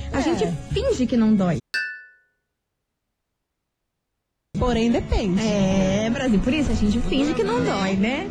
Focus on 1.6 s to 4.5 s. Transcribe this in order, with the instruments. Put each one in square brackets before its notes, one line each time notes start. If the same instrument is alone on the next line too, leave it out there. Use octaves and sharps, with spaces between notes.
[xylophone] F#6 G6 A6 E7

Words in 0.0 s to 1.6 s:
A É. gente finge que não dói.